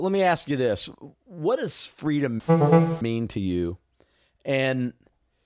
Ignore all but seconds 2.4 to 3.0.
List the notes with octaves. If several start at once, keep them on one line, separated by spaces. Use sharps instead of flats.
E3
D3
E3